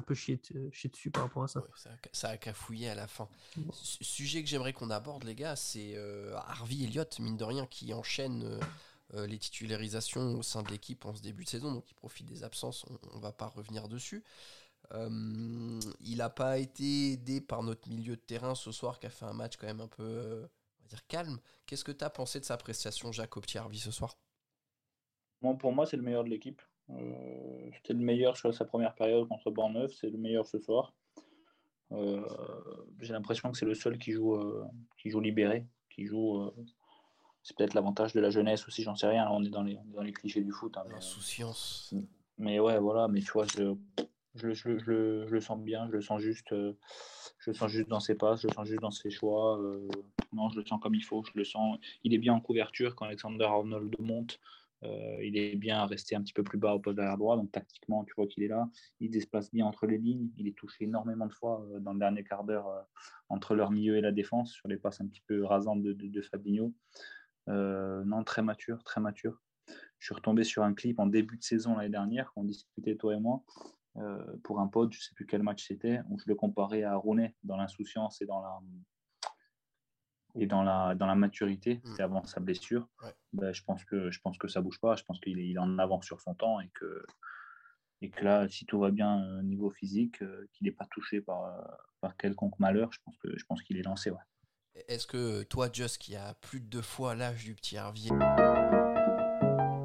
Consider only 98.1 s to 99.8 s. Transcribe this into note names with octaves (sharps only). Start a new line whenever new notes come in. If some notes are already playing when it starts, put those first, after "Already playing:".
Already playing: C#2
E5
A#3 D#5
E5
A#3 D#5
E5
A#3
E5
C#3 E5
G5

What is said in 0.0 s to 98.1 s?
peu chié, dessus par rapport à ça. ça, a cafouillé à la fin. Sujet que j'aimerais qu'on aborde, les gars, c'est euh, Harvey Elliott, mine de rien, qui enchaîne euh, les titularisations au sein de l'équipe en ce début de saison, donc il profite des absences, on, ne va pas revenir dessus. il n'a pas été aidé par notre milieu de terrain ce soir, qui a fait un match quand même un peu, on va dire, calme. Qu'est-ce que tu as pensé de sa prestation, Jacques Harvey, ce soir? Pour moi, c'est le meilleur de l'équipe. Euh, c'était le meilleur sur sa première période contre Borneuf, c'est le meilleur ce soir. Euh, j'ai l'impression que c'est le seul qui joue, euh, qui joue libéré, qui joue. C'est peut-être l'avantage de la jeunesse aussi, j'en sais rien. on est dans les, dans les clichés du foot. Hein, L'insouciance. Mais, ouais, voilà. Mais tu vois, je, je, je, je, le sens bien, je le sens juste, je le sens juste dans ses passes, je le sens juste dans ses choix. non, je le sens comme il faut. Je le sens. Il est bien en couverture quand Alexander Arnold monte. Euh, il est bien resté un petit peu plus bas au poste derrière droit, donc tactiquement, tu vois qu'il est là. Il se déplace bien entre les lignes. Il est touché énormément de fois euh, dans le dernier quart d'heure euh, entre leur milieu et la défense sur les passes un petit peu rasantes de, de, Fabinho. Non, très mature, très mature. Je suis retombé sur un clip en début de saison l'année dernière, qu'on discutait toi et moi, pour un pote, je ne sais plus quel match c'était, où je le comparais à Rooney dans l'insouciance et dans la, et dans la, dans la maturité, mm. c'est avant sa blessure, ben, je, pense que, je pense que ça bouge pas. Je pense qu'il est, il en avance sur son temps et que, et que là, si tout va bien au niveau physique, euh, qu'il n'est pas touché par, euh, par quelconque malheur, je pense, que, je pense qu'il est lancé. Ouais. Est-ce que toi, Just, qui a plus de deux fois l'âge du petit Harvey